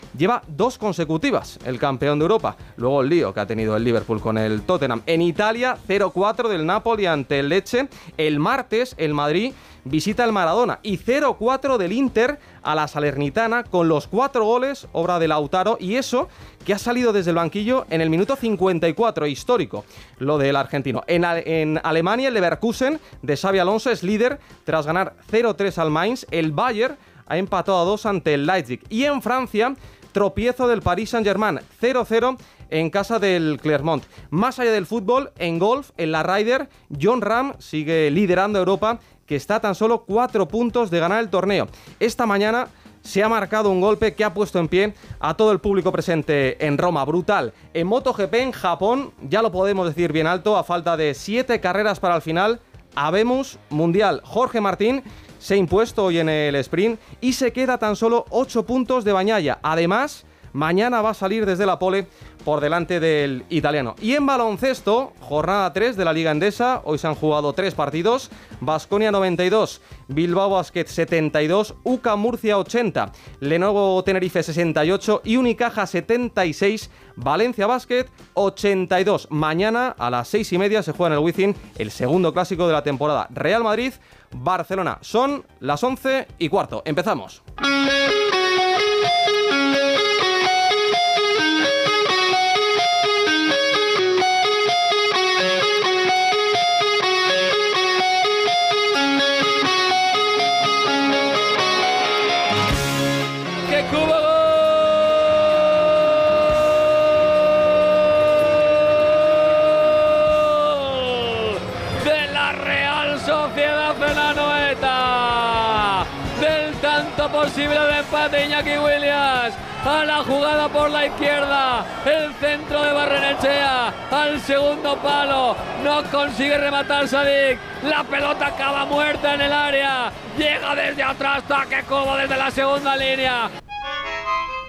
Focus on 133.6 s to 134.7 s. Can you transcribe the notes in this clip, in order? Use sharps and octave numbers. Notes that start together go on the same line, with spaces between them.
G#5
D4 C#5 C#6
E4 G#4 A#5
E4 C6 D#6
C5